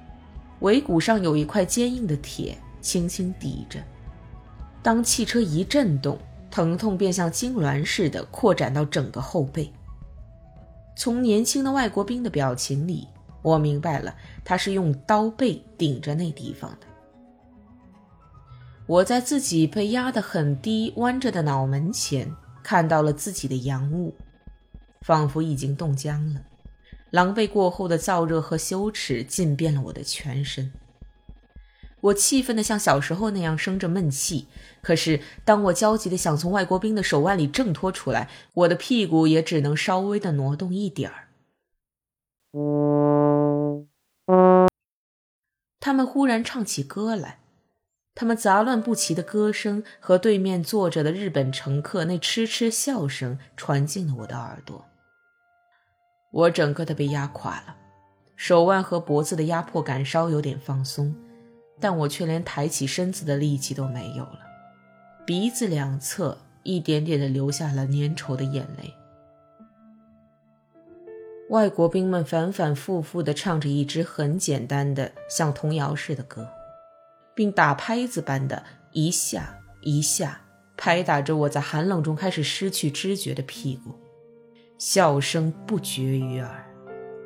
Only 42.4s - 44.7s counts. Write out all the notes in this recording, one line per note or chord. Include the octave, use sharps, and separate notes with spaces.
D3
F#3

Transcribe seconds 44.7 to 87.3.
他们忽然唱起歌来，他们杂乱不齐的歌声和对面坐着的日本乘客那痴痴笑声传进了我的耳朵。我整个的被压垮了。手腕和脖子的压迫感稍有点放松，但我却连抬起身子的力气都没有了。鼻子两侧一点点的流下了粘稠的眼泪。外国兵们反反复复地唱着一支很简单的像童谣似的歌，并打拍子般的一下一下拍打着我在寒冷中开始失去知觉的屁股，笑声不绝于耳。